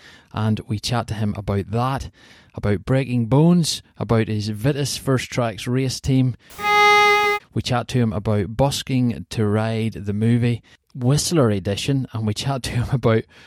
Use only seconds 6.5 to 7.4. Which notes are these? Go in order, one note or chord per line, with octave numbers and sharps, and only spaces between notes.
G#4